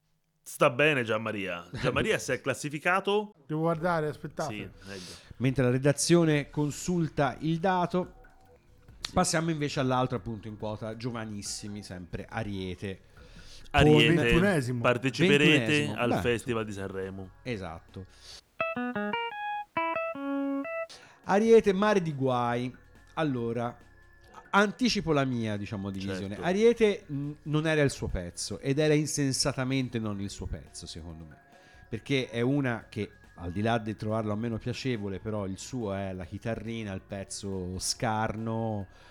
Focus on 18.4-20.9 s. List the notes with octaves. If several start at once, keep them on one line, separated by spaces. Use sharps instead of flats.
E5
B3
G#3
A#4
G#5
E4
E5
C#4
E5